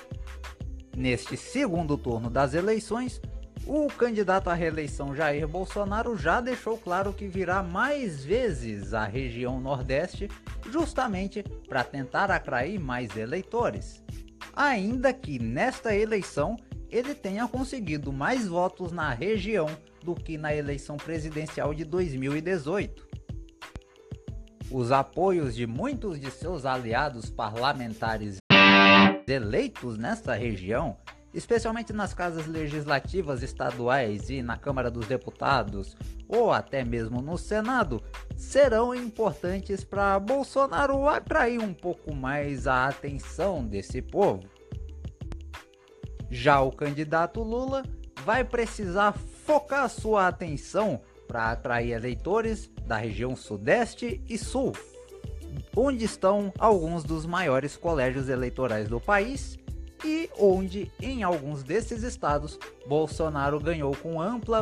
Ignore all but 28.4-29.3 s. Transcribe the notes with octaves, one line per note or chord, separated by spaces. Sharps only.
G3 D4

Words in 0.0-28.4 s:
Neste segundo turno das eleições, o candidato à reeleição Jair Bolsonaro já deixou claro que virá mais vezes à região Nordeste, justamente para tentar atrair mais eleitores. Ainda que nesta eleição ele tenha conseguido mais votos na região do que na eleição presidencial de 2018. os apoios de muitos de seus aliados parlamentares